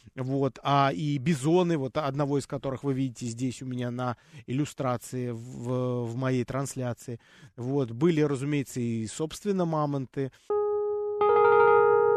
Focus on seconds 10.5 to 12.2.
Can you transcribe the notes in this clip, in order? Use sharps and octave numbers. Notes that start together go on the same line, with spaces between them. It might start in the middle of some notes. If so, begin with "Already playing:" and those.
Already playing: G#4
G#4
A#4
G#4
A#4
G#4
A#4
G#4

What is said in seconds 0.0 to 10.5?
вот, а и бизоны, вот одного из которых вы видите здесь у меня на иллюстрации в, в моей трансляции, вот, были, разумеется, и, собственно, мамонты,